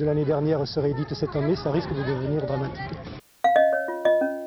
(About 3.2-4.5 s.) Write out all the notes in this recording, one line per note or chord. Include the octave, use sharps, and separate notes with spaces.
F5
C#4 D#5
C#5
F4
F4 D#5
C#4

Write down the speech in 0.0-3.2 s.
l'année dernière se réédite cette année, ça risque de devenir dramatique.